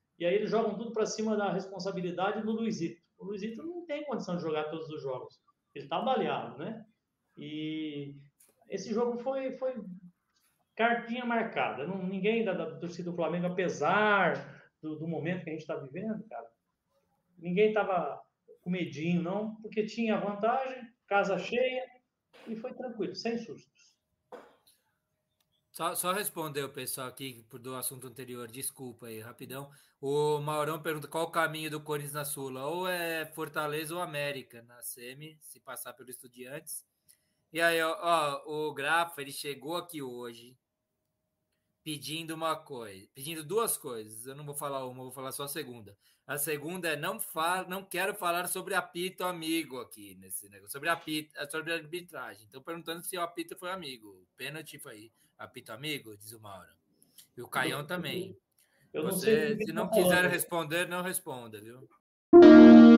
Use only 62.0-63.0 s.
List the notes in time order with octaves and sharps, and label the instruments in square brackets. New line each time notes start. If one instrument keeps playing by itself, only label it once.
[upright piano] F4
[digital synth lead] A#3 [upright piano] D#4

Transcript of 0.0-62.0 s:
E aí eles jogam tudo para cima da responsabilidade do Luizito. O Luizito não tem condição de jogar todos os jogos. Ele está baleado, né? E esse jogo foi, foi cartinha marcada. Não, ninguém da, da torcida do Flamengo, apesar do, do momento que a gente está vivendo, cara, ninguém estava com medinho, não, porque tinha vantagem, casa cheia, e foi tranquilo, sem sustos. Só, só responder o pessoal aqui do assunto anterior, desculpa aí, rapidão. O Maurão pergunta qual o caminho do Corinthians na Sula, ou é Fortaleza ou América na semi, se passar pelo Estudiantes. E aí, ó, ó o Grafa, ele chegou aqui hoje, pedindo uma coisa, pedindo duas coisas. Eu não vou falar uma, vou falar só a segunda. A segunda é não fala, não quero falar sobre apito amigo aqui nesse negócio, sobre apito, sobre arbitragem. Então perguntando se o apito foi amigo. O pênalti foi apito amigo, diz o Mauro. E o Caião também. Eu não Você, se não tá quiser responder, não responda, viu?